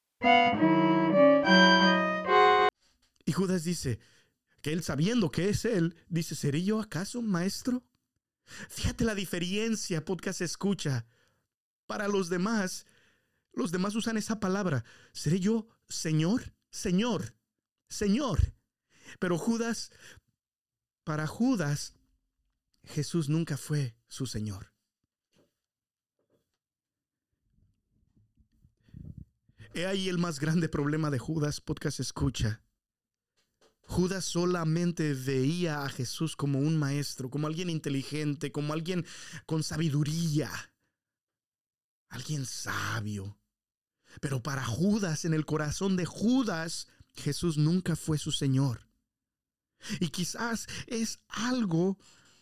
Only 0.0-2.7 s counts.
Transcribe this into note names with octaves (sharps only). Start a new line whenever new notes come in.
B3 F5 F#5
D#3 F#3 E4
C#4 D5
F#3 E4 G5 B5 G6
D#5
F#4 G#4 C5 F#5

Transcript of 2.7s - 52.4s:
Y Judas dice, que él sabiendo que es él, dice, ¿seré yo acaso maestro? Fíjate la diferencia, podcast escucha. Para los demás, los demás usan esa palabra. ¿Seré yo Señor? Señor, Señor. Pero Judas, para Judas, Jesús nunca fue su Señor. He ahí el más grande problema de Judas, podcast escucha. Judas solamente veía a Jesús como un maestro, como alguien inteligente, como alguien con sabiduría, alguien sabio. Pero para Judas, en el corazón de Judas, Jesús nunca fue su Señor. Y quizás es algo